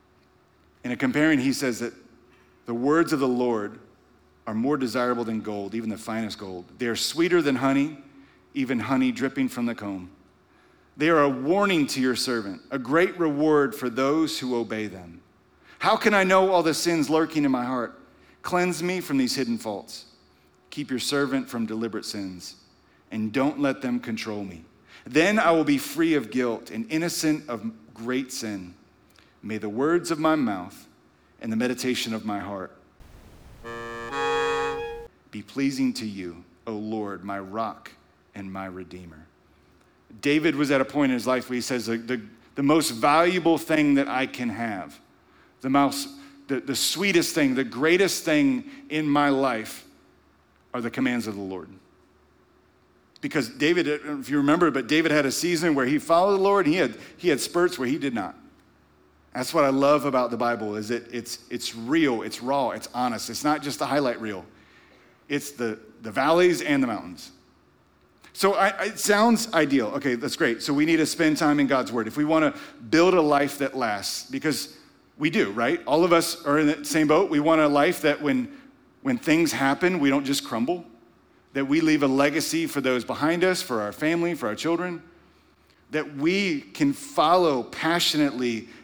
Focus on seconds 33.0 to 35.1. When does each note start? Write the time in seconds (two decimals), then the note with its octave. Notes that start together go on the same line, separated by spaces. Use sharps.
33.62 A#2
34.11 C#3 A#4 G#5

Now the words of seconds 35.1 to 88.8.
be pleasing to you, O Lord, my rock and my redeemer. David was at a point in his life where he says, the, the, the most valuable thing that I can have, the, most, the, the sweetest thing, the greatest thing in my life are the commands of the Lord. Because David, if you remember, but David had a season where he followed the Lord and he had, he had spurts where he did not. That's what I love about the Bible is that it's, it's real, it's raw, it's honest. It's not just the highlight reel. It's the, the valleys and the mountains. So I, it sounds ideal. Okay, that's great. So we need to spend time in God's Word. If we want to build a life that lasts, because we do, right? All of us are in the same boat. We want a life that when, when things happen, we don't just crumble, that we leave a legacy for those behind us, for our family, for our children, that we can follow passionately